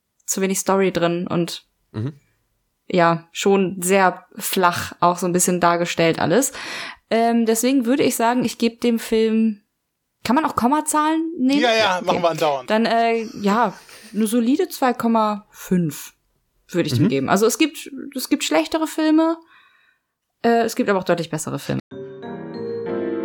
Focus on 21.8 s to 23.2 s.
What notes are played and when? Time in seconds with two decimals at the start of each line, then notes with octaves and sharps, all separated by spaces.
21.91 C#3 G4
22.22 E3 G3 A#3 G#4
22.54 A2 A#4
22.86 F3 G#3 C4 E4